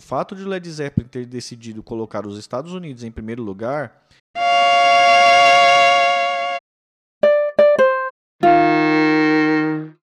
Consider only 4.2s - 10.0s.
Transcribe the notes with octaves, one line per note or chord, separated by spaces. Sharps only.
C#5 F5
D5
D5
C5
D#3 F4